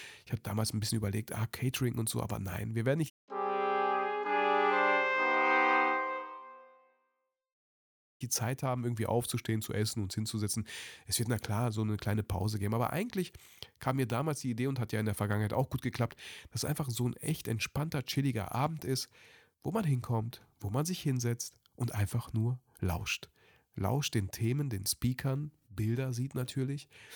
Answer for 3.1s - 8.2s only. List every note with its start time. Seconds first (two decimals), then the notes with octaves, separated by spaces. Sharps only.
3.31 G3 C4 G4 G#4
4.24 G3 D4 G4 G#4
4.71 C5
5.18 B3 D#4 G4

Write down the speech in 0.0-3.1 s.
Ich hatte damals ein bisschen überlegt, ah, Catering und so, aber nein, wir werden nicht